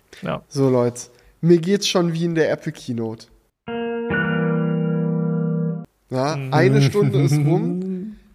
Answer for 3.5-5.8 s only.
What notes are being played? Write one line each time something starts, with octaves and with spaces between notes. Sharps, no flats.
A#3
E3 G3 A#3 F#6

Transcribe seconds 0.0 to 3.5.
Ja. So, Leute. Mir geht's schon wie in der Apple Keynote.